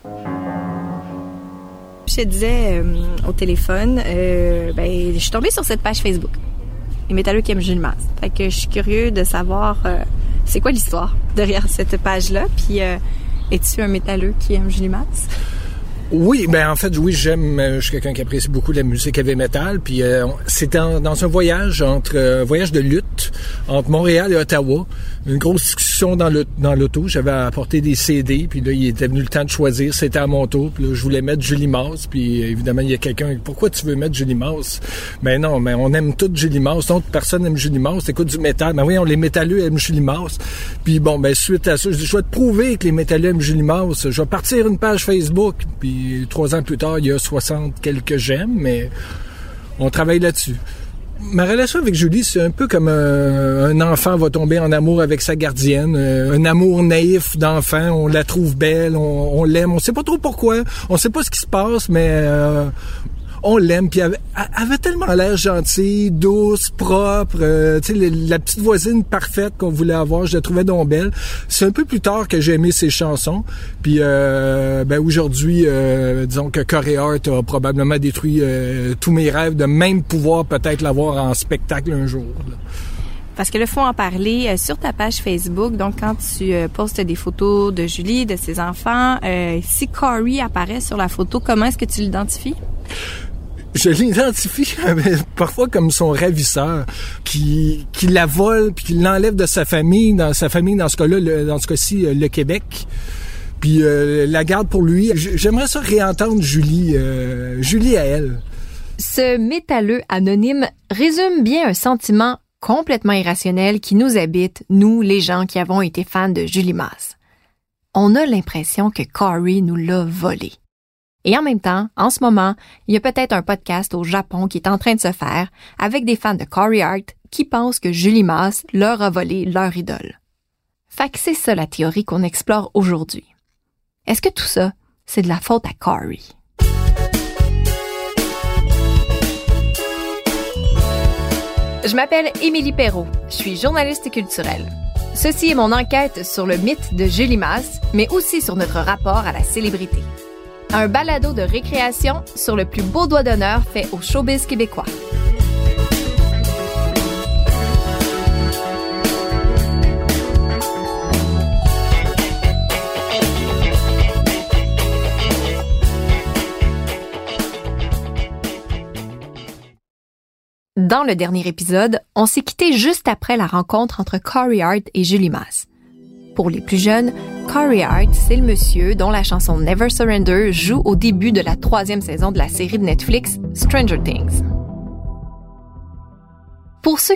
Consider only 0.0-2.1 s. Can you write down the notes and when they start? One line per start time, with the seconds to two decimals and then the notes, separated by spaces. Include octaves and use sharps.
0.05 G#2
0.25 F#2
0.46 F2
0.68 F#2
0.89 F#2
1.10 F#2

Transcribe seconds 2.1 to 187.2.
je te disais euh, au téléphone, euh, ben je suis tombée sur cette page Facebook. Les métalleux qui aiment Jules Masse. Fait que je suis curieux de savoir c'est quoi l'histoire derrière cette page-là. Puis es-tu un métalleux qui aime Julie Masse? Oui, ben en fait, oui, j'aime. euh, Je suis quelqu'un qui apprécie beaucoup la musique heavy metal. Puis euh, c'était dans un voyage entre euh, voyage de lutte entre Montréal et Ottawa. Une grosse discussion dans l'auto. J'avais apporté des CD. Puis là, il était venu le temps de choisir. C'était à mon tour. Puis là, je voulais mettre Julie Mars. Puis évidemment, il y a quelqu'un. Pourquoi tu veux mettre Julie Mars Ben non, mais on aime toutes Julie Mars. D'autres personnes aiment Julie Mars. T'écoutes du métal? Ben oui, on les métalleux aiment Julie Mars. Puis bon, ben suite à ça, je je vais te prouver que les métalleux aiment Julie Mars. Je vais partir une page Facebook. Puis trois ans plus tard, il y a 60 quelques j'aime, mais on travaille là-dessus. Ma relation avec Julie, c'est un peu comme un, enfant va tomber en amour avec sa gardienne. euh, un amour naïf d'enfant. On la trouve belle, on, on l'aime. On sait pas trop pourquoi. On sait pas ce qui se passe, mais euh, on l'aime. Puis elle, avait- elle avait tellement l'air gentille, douce, propre. euh, tu sais, le- la petite voisine parfaite qu'on voulait avoir. Je la trouvais donc belle. C'est un peu plus tard que j'ai aimé ses chansons. Puis euh, ben aujourd'hui, euh, disons que Corey Hart a probablement détruit euh, tous mes rêves de même pouvoir peut-être l'avoir en spectacle un jour. Parce que là, faut en parler euh, sur ta page Facebook. Donc, quand tu postes des photos de Julie, de ses enfants, si Corey apparaît sur la photo, comment est-ce que tu l'identifies? Je l'identifie parfois comme son ravisseur qui, qui la vole puis qui l'enlève de sa famille dans sa famille dans ce cas-là le- dans ce cas-ci euh, le Québec puis euh, la garde pour lui j'aimerais ça réentendre Julie euh, Julie à elle Ce métalleux anonyme résume bien un sentiment complètement irrationnel qui nous habite, nous, les gens qui avons été fans de Julie Masse. On a l'impression que Corey nous l'a volé. Et en même temps, en ce moment, il y a peut-être un podcast au Japon qui est en train de se faire avec des fans de Corey Hart qui pensent que Julie Masse leur a volé leur idole. Fait que ça la théorie qu'on explore aujourd'hui. Est-ce que tout ça, c'est de la faute à Corey? Je m'appelle Émilie Perrault. Je suis journaliste culturelle. Ceci est mon enquête sur le mythe de Julie Masse, mais aussi sur notre rapport à la célébrité. Un balado de récréation sur le plus beau doigt d'honneur fait au showbiz québécois. Dans le dernier épisode, on s'est quitté juste après la rencontre entre Corey Hart et Julie Masse. Pour les plus jeunes, Corey Hart, c'est le monsieur dont la chanson Never Surrender joue au début de la troisième saison de la série de Netflix Stranger Things. Pour ceux